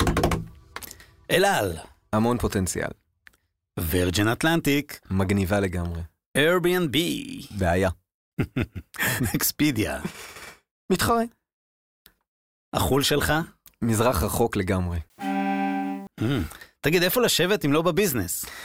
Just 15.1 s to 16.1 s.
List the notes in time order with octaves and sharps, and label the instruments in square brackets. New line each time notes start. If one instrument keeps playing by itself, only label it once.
[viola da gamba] G3 [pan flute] C#4 [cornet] G5